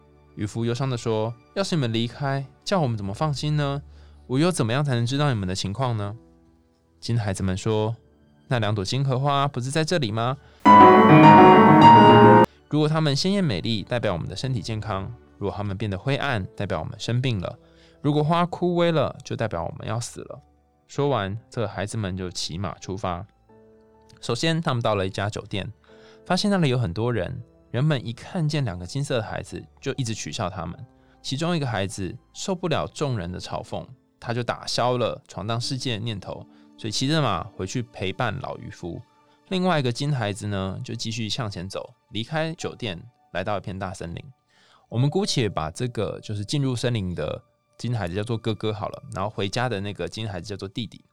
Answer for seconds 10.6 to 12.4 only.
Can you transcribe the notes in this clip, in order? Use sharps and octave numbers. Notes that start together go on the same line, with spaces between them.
G#2 B5
F#3
A3
D#3
G#2 A#5
F#3
A3
D#3
A#2 A#5
G#3
A#2
F3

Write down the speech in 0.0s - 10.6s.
渔夫忧伤地说：“要是你们离开，叫我们怎么放心呢？我又怎么样才能知道你们的情况呢？”金孩子们说。那两朵金荷花不是在这里吗？